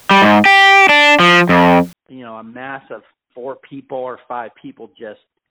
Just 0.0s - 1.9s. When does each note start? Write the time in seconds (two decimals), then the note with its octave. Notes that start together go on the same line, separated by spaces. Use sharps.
0.11 G3
0.22 G#2
0.45 G4
0.89 D4
1.20 F3
1.49 F2